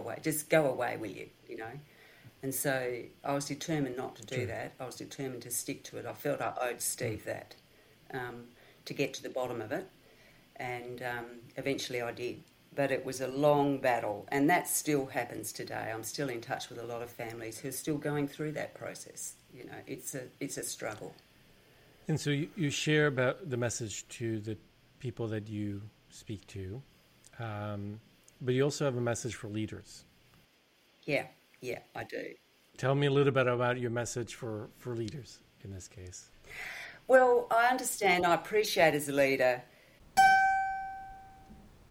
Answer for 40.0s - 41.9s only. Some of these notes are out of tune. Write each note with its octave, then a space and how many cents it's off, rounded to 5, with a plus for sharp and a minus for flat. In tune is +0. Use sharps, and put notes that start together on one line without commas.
G5 -25